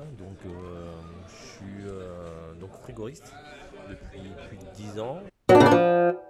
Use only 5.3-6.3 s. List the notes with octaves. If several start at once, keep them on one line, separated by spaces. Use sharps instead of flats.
F#3
D4
C#3
D4
F3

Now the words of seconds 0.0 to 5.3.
donc euh, je suis euh, donc frigoriste depuis plus de 10 ans.